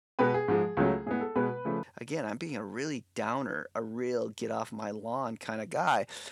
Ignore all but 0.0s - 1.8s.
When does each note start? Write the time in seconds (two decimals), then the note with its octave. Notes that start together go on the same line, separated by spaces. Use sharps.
0.19 B2 G#3 B3 B4
0.34 G#4
0.48 G#2 F3 G#3
0.77 C#2 C#3 F#3 A3
1.06 A2 G#3 B3 G#4
1.21 A4
1.36 B2 G#3 B3 B4
1.65 C#3 F3 A3